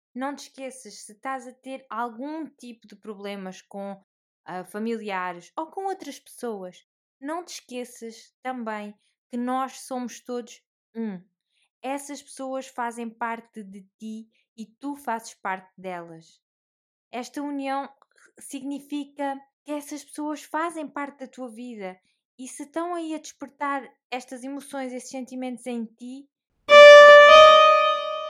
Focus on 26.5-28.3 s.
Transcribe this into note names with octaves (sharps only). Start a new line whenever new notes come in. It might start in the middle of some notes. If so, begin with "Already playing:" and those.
D5
D#5